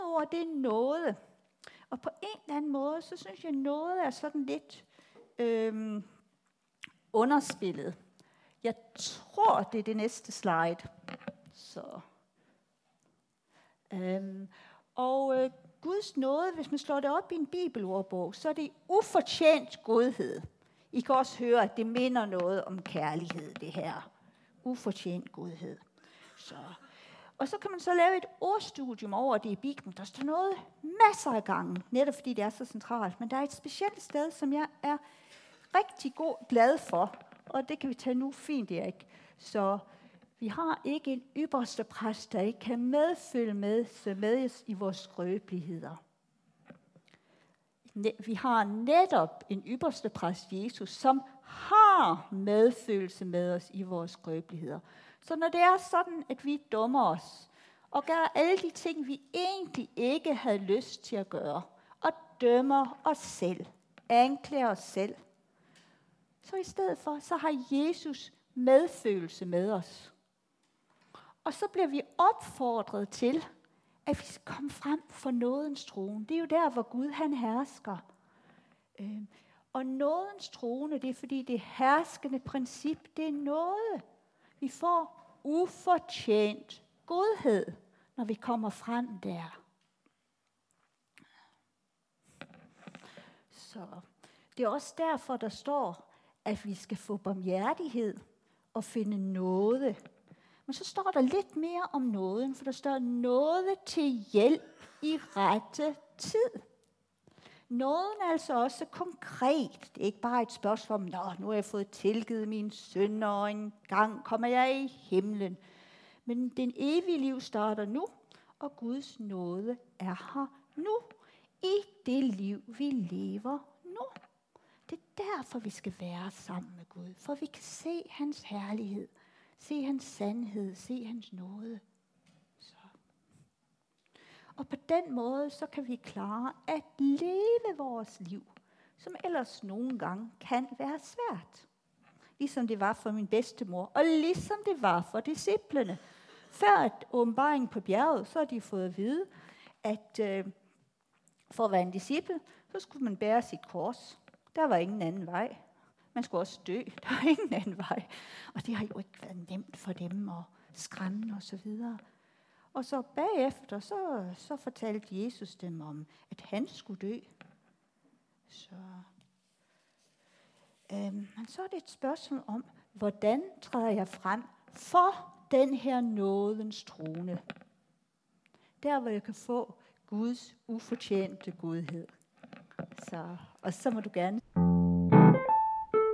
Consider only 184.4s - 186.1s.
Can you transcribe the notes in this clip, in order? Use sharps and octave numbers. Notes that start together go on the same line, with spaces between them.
F2
C#3 E3 G3 B3 D#4 A4
C5
A5
A4